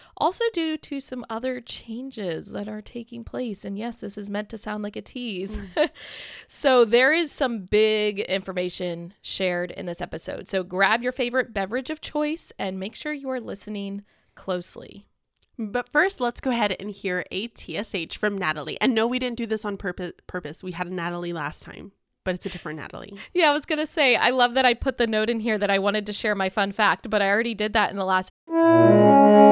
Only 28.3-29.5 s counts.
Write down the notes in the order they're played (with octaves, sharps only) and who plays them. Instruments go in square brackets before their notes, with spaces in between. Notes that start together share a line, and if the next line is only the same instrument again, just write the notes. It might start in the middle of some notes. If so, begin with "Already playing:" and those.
[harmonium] E4
A#2
G#3
C#4
G#3
C#4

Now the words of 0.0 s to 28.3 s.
also due to some other changes that are taking place. And yes, this is meant to sound like a tease. Mm. so there is some big information shared in this episode. So grab your favorite beverage of choice and make sure you are listening closely. But first, let's go ahead and hear a TSH from Natalie. And no, we didn't do this on purpose. Purpose. We had a Natalie last time, but it's a different Natalie. Yeah, I was gonna say I love that I put the note in here that I wanted to share my fun fact, but I already did that in the last